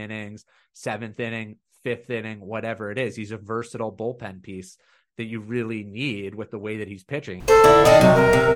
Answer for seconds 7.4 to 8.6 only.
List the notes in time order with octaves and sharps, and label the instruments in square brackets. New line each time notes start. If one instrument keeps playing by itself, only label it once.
[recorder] A4 [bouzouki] C5
[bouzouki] D3 E4
[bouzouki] D#3 D4 A4 [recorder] D#5
[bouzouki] C3 [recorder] F#3
[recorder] A#4
[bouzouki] C3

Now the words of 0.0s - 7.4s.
innings, seventh inning, fifth inning, whatever it is. He's a versatile bullpen piece that you really need with the way that he's pitching.